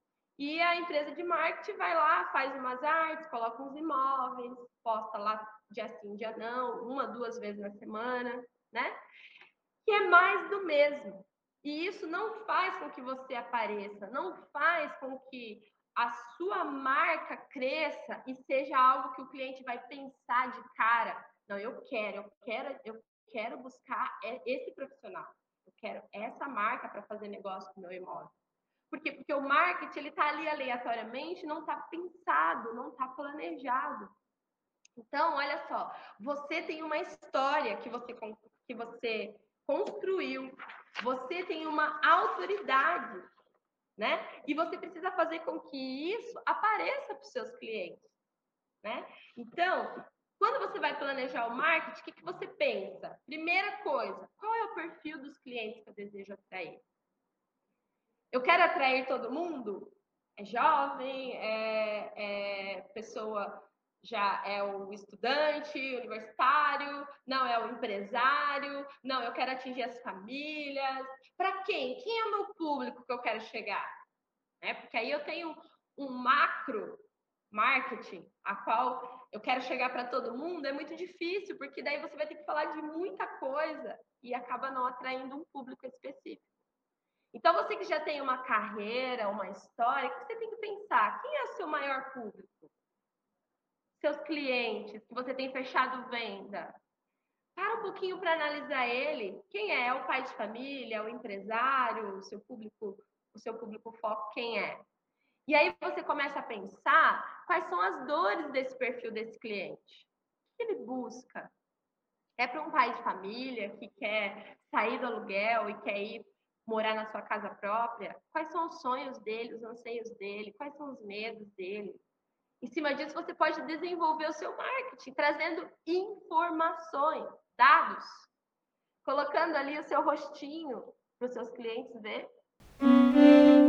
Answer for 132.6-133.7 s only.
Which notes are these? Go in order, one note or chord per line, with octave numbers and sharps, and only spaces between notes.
B3 C#4
C4 D4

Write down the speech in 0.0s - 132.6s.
e a empresa de marketing vai lá, faz umas artes, coloca uns imóveis, posta lá dia sim, dia não, uma, duas vezes na semana né? Que é mais do mesmo. E isso não faz com que você apareça, não faz com que a sua marca cresça e seja algo que o cliente vai pensar de cara. Não, eu quero, eu quero, eu quero buscar esse profissional. Eu quero essa marca para fazer negócio com meu imóvel. Por quê? Porque o marketing ele está ali aleatoriamente, não está pensado, não está planejado. Então, olha só, você tem uma história que você que você construiu, você tem uma autoridade. né? E você precisa fazer com que isso apareça para os seus clientes, né? Então, quando você vai planejar o marketing, o que, que você pensa? Primeira coisa, qual é o perfil dos clientes que eu desejo atrair? Eu quero atrair todo mundo? É jovem, é, é pessoa já é o estudante universitário, não é o empresário, não, eu quero atingir as famílias. Para quem? Quem é o meu público que eu quero chegar? É, porque aí eu tenho um macro marketing, a qual eu quero chegar para todo mundo, é muito difícil, porque daí você vai ter que falar de muita coisa e acaba não atraindo um público específico. Então, você que já tem uma carreira, uma história, você tem que pensar: quem é o seu maior público? Seus clientes que você tem fechado venda, para um pouquinho para analisar ele. Quem é? É o pai de família, é o empresário, o seu público, o seu público foco, quem é? E aí você começa a pensar quais são as dores desse perfil desse cliente. O que ele busca? É para um pai de família que quer sair do aluguel e quer ir morar na sua casa própria? Quais são os sonhos dele, os anseios dele? Quais são os medos dele? Em cima disso, você pode desenvolver o seu marketing, trazendo informações, dados, colocando ali o seu rostinho para os seus clientes ver.